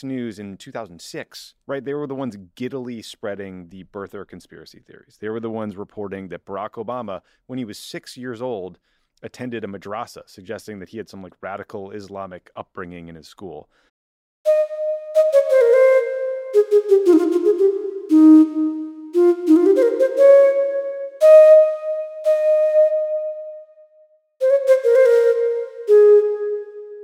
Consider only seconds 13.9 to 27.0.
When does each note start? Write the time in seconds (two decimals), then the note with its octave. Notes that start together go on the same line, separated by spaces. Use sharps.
14.46 D#5
15.15 D#5
15.33 C#5
15.50 C5
15.61 A#4
15.73 C5
16.54 G#4
16.71 G#4
16.89 G4
17.06 F4
17.13 D#4
17.18 F4
17.32 F4
17.45 G#4
17.59 G4
18.10 D#4
19.14 F4
19.48 D#4
19.56 F4
19.66 G4
19.76 C5
19.82 A#4
20.00 C5
20.18 C#5
21.21 D#5
22.25 D#5
24.41 C5
24.50 C#5
24.67 C5
24.84 A#4
24.95 C5
25.06 A#4
25.88 G#4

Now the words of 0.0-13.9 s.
News in 2006, right? They were the ones giddily spreading the birther conspiracy theories. They were the ones reporting that Barack Obama, when he was six years old, attended a madrasa, suggesting that he had some like radical Islamic upbringing in his school.